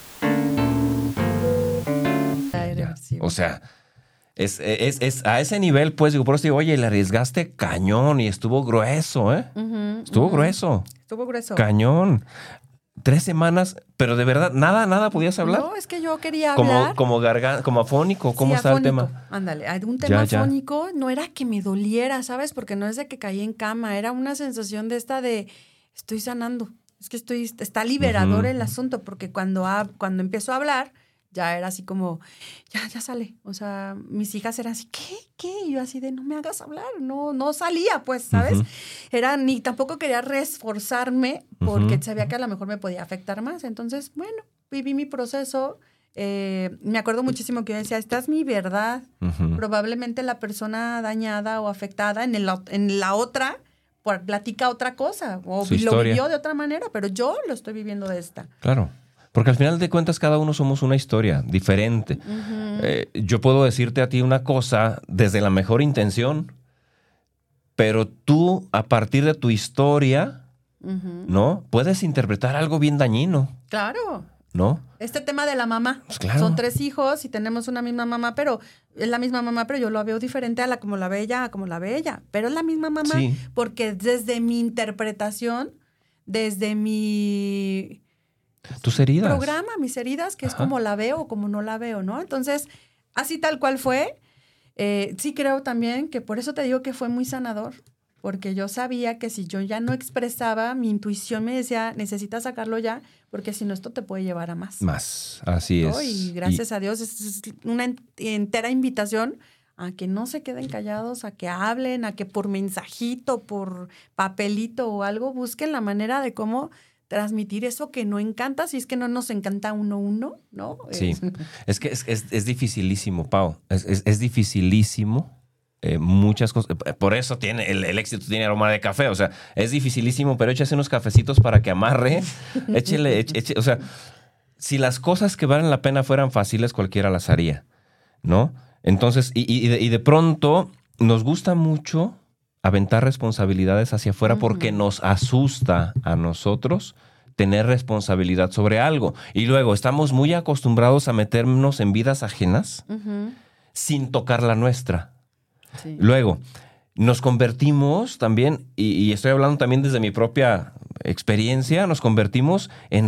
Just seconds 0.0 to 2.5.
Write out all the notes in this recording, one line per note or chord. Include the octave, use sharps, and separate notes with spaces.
D3 A3 A#3 C#4 D4
D2 A#2 A4
G1 D#2 F3 A3 A#3
B4
D3 C#4
F#3 A3 F4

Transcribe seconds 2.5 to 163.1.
Ya, ya. irreversible. O sea, es, es- es a ese nivel, pues digo, por eso digo, oye, le arriesgaste cañón y estuvo grueso, ¿eh? Estuvo grueso, Estuvo grueso. cañón. Tres semanas, pero de verdad, nada, nada podías hablar. No, es que yo quería como, hablar. como garganta, como afónico, ¿cómo Sí, está el tema? Ándale, un Ya, tema ya. afónico no era que me doliera, ¿sabes? Porque no es de que caí en cama, era una sensación de esta de estoy sanando. Es que estoy, está liberador el asunto, porque cuando, cuando empiezo a hablar, ya era así como, ya, ya sale. O sea, mis hijas eran así, ¿qué? ¿Qué? Y yo así de, no me hagas hablar. No, no salía, pues, ¿sabes? Ujú. Era, ni tampoco quería reforzarme porque Ujú. sabía que a lo mejor me podía afectar más. Entonces, bueno, viví mi proceso. Eh, me acuerdo muchísimo que yo decía, esta es mi verdad. Ujú. Probablemente la persona dañada o afectada en, el, en la otra por, platica otra cosa o Su lo historia. vivió de otra manera, pero yo lo estoy viviendo de esta. Claro. Porque al final de cuentas cada uno somos una historia diferente. Eh, yo puedo decirte a ti una cosa desde la mejor intención, pero tú a partir de tu historia. ¿no? Puedes interpretar algo bien dañino, Claro. ¿no? Este tema de la mamá. Pues claro. Son tres hijos y tenemos una misma mamá, pero es la misma mamá, pero yo lo veo diferente a la como la ve ella, a como la ve ella. Pero es la misma mamá. Sí. Porque desde mi interpretación, desde mi Tus heridas. programa, mis heridas, que es como la veo o como no la veo, ¿no? Entonces, así tal cual fue. eh, sí creo también que por eso te digo que fue muy sanador, porque yo sabía que si yo ya no expresaba, mi intuición me decía, necesitas sacarlo ya, porque si no esto te puede llevar a más. Más, así ¿no? es. Y gracias a Dios es, una en- entera invitación a que no se queden callados, a que hablen, a que por mensajito, por papelito o algo, busquen la manera de cómo transmitir eso que no encanta, si es que no nos encanta uno uno, ¿no? Sí, Es- que es, es- es dificilísimo, Pau. Es, es- dificilísimo. eh, muchas cosas. Eh, Por eso tiene el, el éxito tiene aroma de café. O sea, es dificilísimo, pero échase unos cafecitos para que amarre. Échele, eche- eche- o sea, si las cosas que valen la pena fueran fáciles, cualquiera las haría, ¿no? Entonces, y, y de, y de pronto nos gusta mucho aventar responsabilidades hacia afuera porque nos asusta a nosotros tener responsabilidad sobre algo. Y luego estamos muy acostumbrados a meternos en vidas ajenas sin tocar la nuestra. sí. Luego, nos convertimos también, y, y estoy hablando también desde mi propia experiencia, nos convertimos en